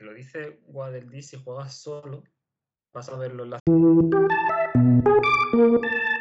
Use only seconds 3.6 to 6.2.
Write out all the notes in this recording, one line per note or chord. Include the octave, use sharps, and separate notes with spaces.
E3
G4
A5
E5
B2
G#4
D6
A#3
A5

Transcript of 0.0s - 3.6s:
lo dice Waddle si juegas solo, vas a verlo en la